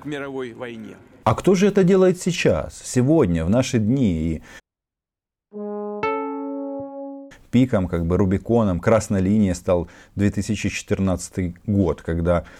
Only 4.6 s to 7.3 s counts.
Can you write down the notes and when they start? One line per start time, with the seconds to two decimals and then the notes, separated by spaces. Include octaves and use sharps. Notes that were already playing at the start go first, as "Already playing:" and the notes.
5.54 G#3
6.03 C#4 A4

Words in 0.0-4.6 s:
мировой войне. А кто же это делает сейчас, сегодня, в наши дни? И